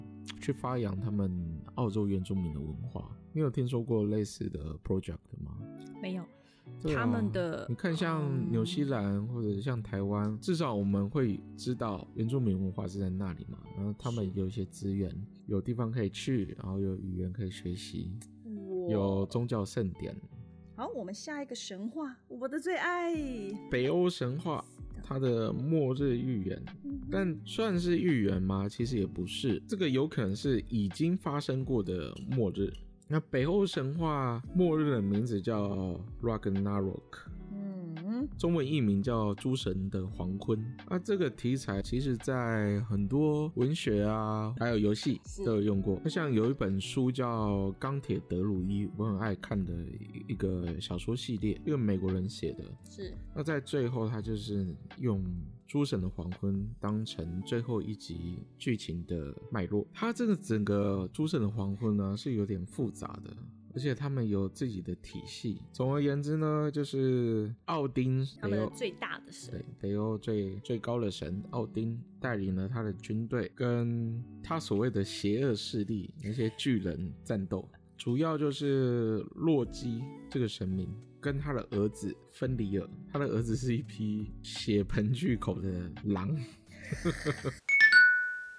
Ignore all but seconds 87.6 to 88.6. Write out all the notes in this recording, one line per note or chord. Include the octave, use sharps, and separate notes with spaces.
C#7
A6
F#6